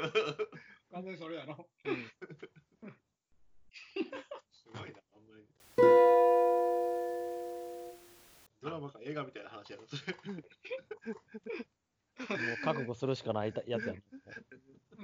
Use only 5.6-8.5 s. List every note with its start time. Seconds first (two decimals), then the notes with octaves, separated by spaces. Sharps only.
5.78 F4 B4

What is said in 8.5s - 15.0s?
ドラマか映画みたいな話やろ、それ。もう覚悟するしかないやつやん。